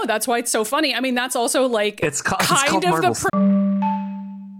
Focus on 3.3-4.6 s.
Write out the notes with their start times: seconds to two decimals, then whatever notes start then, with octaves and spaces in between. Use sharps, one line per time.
3.33 G3
3.82 A5